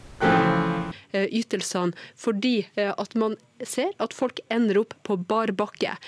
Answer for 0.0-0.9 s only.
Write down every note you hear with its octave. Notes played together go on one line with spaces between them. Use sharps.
C#3 E3 F3 A3 G5 F#6